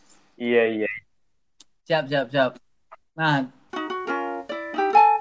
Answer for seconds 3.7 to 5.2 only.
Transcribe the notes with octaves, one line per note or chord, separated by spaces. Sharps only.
D#4 F#4
F#4
C#4 F4 A#4
E4 D5
D#4 E4 G4
A4 G#5 A5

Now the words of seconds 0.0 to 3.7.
iya iya siap siap siap. Nah,